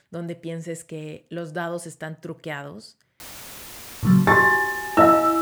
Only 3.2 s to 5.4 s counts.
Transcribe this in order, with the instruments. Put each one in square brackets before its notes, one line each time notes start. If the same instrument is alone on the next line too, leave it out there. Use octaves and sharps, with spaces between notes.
[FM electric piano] A#2 C#3 F#3
[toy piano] F#4 G4 [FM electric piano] G#5 [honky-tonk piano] A6
[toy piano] E4 D#5 F5 [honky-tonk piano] E6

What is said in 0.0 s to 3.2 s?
donde pienses que los dados están truqueados